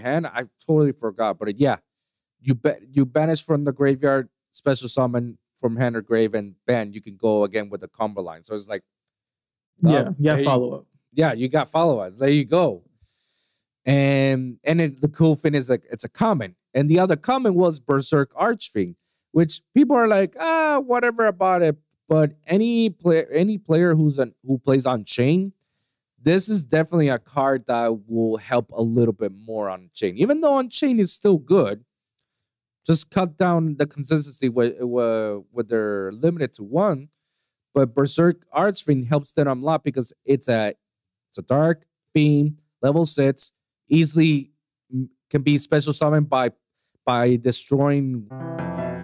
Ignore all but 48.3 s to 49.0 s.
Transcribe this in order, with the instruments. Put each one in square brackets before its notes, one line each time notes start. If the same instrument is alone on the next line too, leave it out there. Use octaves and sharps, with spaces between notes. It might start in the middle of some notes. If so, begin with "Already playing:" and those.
Already playing: [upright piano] C3
E3
F2
B2 E5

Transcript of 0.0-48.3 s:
hand. I totally forgot, but yeah, you bet you banish from the graveyard, special summon from hand or grave, and bam, you can go again with the combo line. So it's like Yeah. well, Yeah. you- Follow up. yeah, you got follow up. There you go. And and it, the cool thing is like it's a common, and the other common was Berserk Archfiend, which people are like ah whatever about it. But any player any player who's an, who plays Unchained, this is definitely a card that will help a little bit more Unchained. Even though Unchained is still good, just cut down the consistency with with, with they're limited to one. But Berserk Archfiend helps them a lot because it's a it's a dark theme, level six, easily can be special summoned by by destroying